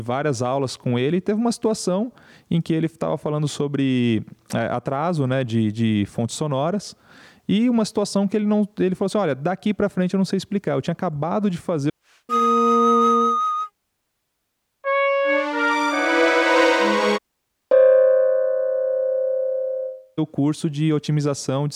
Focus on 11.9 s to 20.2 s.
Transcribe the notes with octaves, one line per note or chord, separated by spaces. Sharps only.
A#3 D#6
C#5
D4
A#4 D6
D#4 E4 B4 C#5 F#5
B4 C5 A#5
G#3 C#6
C5 C#5 D#5